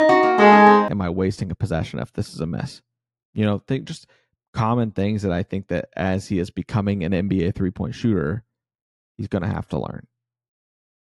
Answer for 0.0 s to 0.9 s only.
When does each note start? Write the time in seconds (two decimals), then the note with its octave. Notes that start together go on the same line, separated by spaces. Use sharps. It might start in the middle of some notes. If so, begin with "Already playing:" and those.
Already playing: D#4
0.09 F#4
0.23 A#3
0.38 G#3 A4
0.52 D#4
0.67 C4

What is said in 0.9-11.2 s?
Am I wasting a possession if this is a miss? You know, think just common things that I think that as he is becoming an NBA three point shooter, he's going to have to learn.